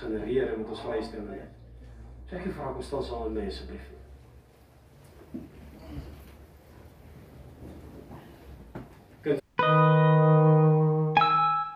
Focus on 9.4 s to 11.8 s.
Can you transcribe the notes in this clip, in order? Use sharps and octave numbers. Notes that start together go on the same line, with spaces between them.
D#3 B4 D#5
G#5 E6